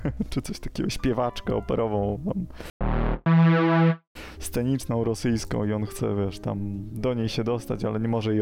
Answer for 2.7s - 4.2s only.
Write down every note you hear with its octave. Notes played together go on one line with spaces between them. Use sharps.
D#1
E3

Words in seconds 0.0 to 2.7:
czy coś takiego, śpiewaczkę operową, tam,